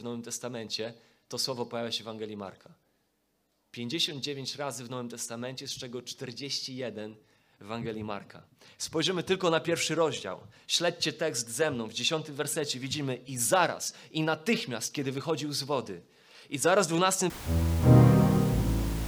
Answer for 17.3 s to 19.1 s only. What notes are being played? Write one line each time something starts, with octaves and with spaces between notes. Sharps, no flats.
E2
B2 D#3 G3 A#3 C4
A1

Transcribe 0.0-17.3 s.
Nowym Testamencie to słowo pojawia się w Ewangelii Marka. 59 razy w Nowym Testamencie, z czego 41 w Ewangelii Marka. Spojrzymy tylko na pierwszy rozdział. Śledźcie tekst ze mną. W dziesiątym wersecie widzimy i zaraz, i natychmiast, kiedy wychodził z wody. I zaraz w dwunastym